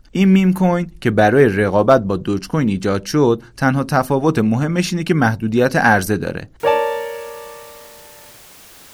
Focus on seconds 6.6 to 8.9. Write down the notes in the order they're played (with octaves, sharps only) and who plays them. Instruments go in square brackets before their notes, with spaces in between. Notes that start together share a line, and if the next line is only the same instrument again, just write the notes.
[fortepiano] A#4 C#5 D5 A5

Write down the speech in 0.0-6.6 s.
این میم کوین که برای رقابت با دوج کوین ایجاد شد تنها تفاوت مهمش اینه که محدودیت عرضه داره.